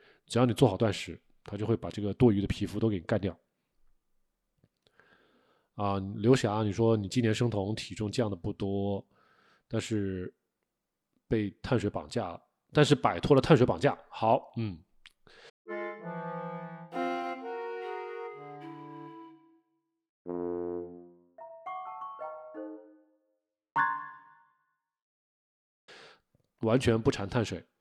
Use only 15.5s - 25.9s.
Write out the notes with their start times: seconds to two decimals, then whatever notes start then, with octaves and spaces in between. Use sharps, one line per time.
15.69 G#3 F4 A4
16.00 E3 F3
16.94 C4 F4
17.41 F#4 A#4
17.83 G#4
18.34 D3
18.61 E4
20.26 F2
21.38 E5 A#5
21.66 F#5 C#6 D6
21.85 F#5 A5 E6
22.01 C#6
22.19 B4 D#5 G5 A#5
22.54 D#4 A4 C5
23.76 A#5 C6 C#6 F#6 G#6 A6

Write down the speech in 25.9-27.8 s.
完全不馋碳水。